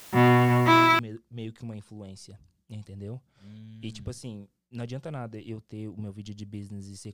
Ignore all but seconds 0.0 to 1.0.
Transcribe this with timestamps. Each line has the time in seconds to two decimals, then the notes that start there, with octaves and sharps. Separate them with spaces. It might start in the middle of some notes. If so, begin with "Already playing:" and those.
0.14 B2
0.67 E4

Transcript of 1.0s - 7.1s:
me- meio que uma influência, entendeu? Hum. E, tipo assim, não adianta nada eu ter o meu vídeo de business e ser